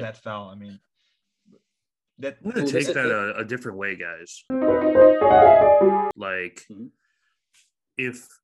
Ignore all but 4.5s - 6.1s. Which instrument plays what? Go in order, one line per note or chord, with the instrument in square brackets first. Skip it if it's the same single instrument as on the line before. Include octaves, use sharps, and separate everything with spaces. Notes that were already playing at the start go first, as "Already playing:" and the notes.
Already playing: [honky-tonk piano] C4
D#4
[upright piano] B4
[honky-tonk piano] D#4
[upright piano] C5
[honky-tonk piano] D#4
[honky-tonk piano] G#4 [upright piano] C#5
[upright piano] F#5
F5
[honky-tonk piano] G#4 [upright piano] E5
[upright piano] D#5
[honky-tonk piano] G#4 [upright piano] D5
[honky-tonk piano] G3